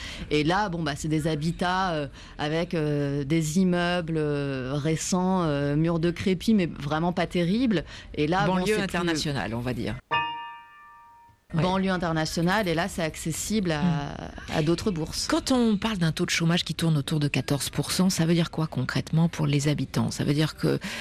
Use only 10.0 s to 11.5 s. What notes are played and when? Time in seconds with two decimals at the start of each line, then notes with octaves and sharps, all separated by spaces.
10.11 A#5 D6 A6 D#7 F7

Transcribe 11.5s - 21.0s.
Ouais. Banlieue internationale, et là, c'est accessible à, à d'autres Quand on parle d'un taux de chômage qui tourne autour de 14%, ça veut dire quoi concrètement pour les habitants? Ça veut dire que